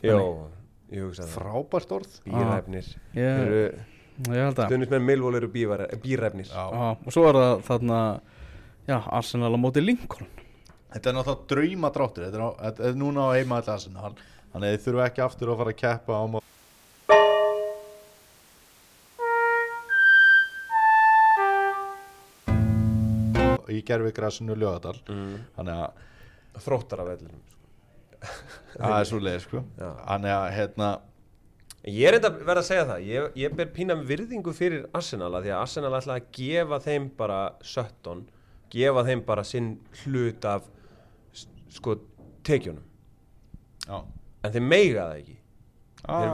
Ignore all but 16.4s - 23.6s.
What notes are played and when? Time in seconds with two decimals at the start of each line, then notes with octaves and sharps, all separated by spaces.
17.09 G#4 D#5 E5 A5 C6
19.21 A#4
19.91 G6
20.72 A5
21.38 G4
22.48 G1 E2 A2
23.35 C2 A#2 C4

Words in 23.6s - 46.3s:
í gerfigrasinu Ljóðadal mm. þannig að Þróttar af vellinum sko. það er svo leið sko. Þannig að hérna Ég er enda að verða að segja það Ég, ég ber pína virðingu fyrir Arsenal Því að Arsenal ætla að gefa þeim bara Sötton, gefa þeim bara sinn hlut af sko tekjunum já. En þeir meiga það ekki Þeir Ah.